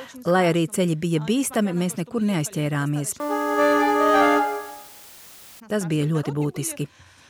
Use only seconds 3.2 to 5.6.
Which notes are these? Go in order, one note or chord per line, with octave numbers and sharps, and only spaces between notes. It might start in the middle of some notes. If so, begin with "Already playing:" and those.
Already playing: D4
G#4
D4 D5
D5
G#4
D#5
D4 G5
F5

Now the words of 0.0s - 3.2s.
Lai arī ceļi bija bīstami, mēs nekur neaizķērāmies.